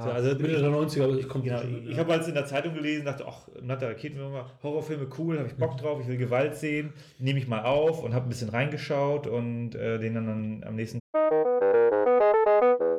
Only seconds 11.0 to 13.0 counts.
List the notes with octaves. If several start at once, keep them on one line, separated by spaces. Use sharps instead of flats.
D#4
D#3
B3
G2
A#2
G#2
B3
G#3
A4
G#3
B3
E2